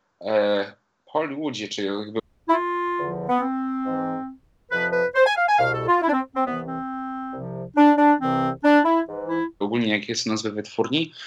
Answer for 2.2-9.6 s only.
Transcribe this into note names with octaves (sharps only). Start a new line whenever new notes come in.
E4
F4
E2 D3 F3
B3
C4
G#2 E3
F2 C3 F3 B4
B4
C5
G#5
F5
G#5
C2 B2 F5
A4
F4
E4
D4
C4
C4
C2 C3 E3 B3
C4
C2 C3 F3
D4
D4
C2 C3 E3 C4
D4
E4
G#2 E3
E4